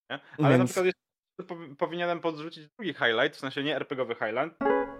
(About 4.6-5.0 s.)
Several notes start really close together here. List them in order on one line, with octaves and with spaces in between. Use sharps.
C#4 G#4 B4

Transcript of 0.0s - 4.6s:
nie? Ale na Więc- przykład jeszcze powi- powinienem podrzucić drugi highlight, w sensie nie RPGowy highlight,